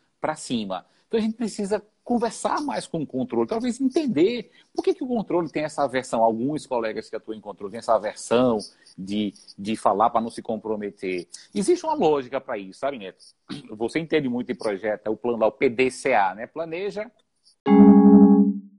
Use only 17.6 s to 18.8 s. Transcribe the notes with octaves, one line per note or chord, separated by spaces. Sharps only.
G3 G#3 C#4 G#4